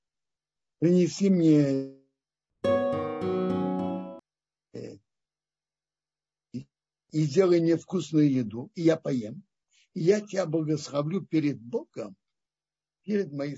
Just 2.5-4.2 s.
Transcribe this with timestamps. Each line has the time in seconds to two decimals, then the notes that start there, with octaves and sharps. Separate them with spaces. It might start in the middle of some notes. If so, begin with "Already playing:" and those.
2.64 B3 C#5
2.92 D#3
3.21 F#3
3.50 C#4
3.79 E4